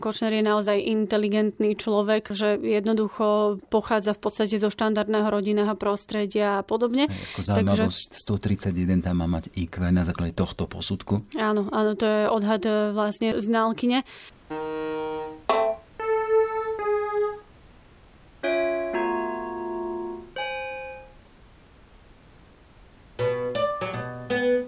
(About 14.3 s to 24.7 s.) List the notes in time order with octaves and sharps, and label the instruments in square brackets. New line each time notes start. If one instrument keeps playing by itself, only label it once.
[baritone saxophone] D#3
[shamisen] A3 C4
[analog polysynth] A4
G#4
[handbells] C#4 F4 C#5 E5 G#6 D7
A3 B3 F4 F#4 A#5 G#6
C5 G#5
[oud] B2
D5
F#3
B2
B3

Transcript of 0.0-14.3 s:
Kočner je naozaj inteligentný človek, že jednoducho pochádza v podstate zo štandardného rodinného prostredia a podobne. Ako zaujímavosť, Takže... 131 tam má mať IQ na základe tohto posudku. Áno, áno, to je odhad vlastne znalkyne.